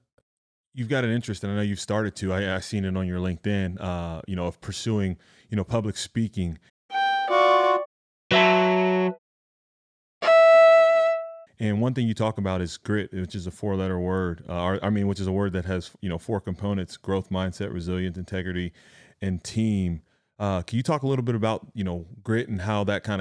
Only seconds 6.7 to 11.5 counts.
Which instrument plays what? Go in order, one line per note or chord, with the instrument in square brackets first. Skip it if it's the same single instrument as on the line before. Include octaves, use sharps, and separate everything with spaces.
[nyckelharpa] G5
[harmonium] F4 F#4 [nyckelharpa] D5 C#6
[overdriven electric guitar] F#3 [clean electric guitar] B4 E5 A5
[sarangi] E5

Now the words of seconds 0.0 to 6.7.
you've got an interest, and I know you've started to. I, I seen it on your LinkedIn. Uh, you know, of pursuing, you know, public speaking.